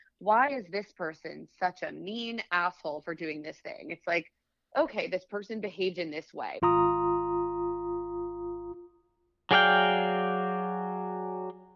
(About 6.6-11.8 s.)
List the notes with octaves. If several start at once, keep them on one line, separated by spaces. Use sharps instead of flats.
G#1 F4 A#5 D#6
F#3 G#4 D5 F5 G5